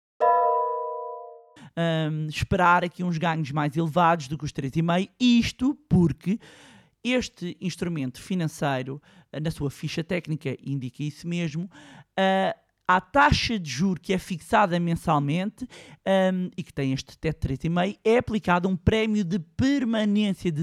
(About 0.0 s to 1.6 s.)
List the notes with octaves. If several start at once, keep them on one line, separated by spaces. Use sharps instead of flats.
A#4 B4 D#5 F5 B5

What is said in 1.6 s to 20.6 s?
um, esperar aqui uns ganhos mais elevados do que os 3,5%, isto porque este instrumento financeiro, na sua ficha técnica, indica isso mesmo, uh, a taxa de juro que é fixada mensalmente um, e que tem este teto 3,5 é aplicado um prémio de permanência de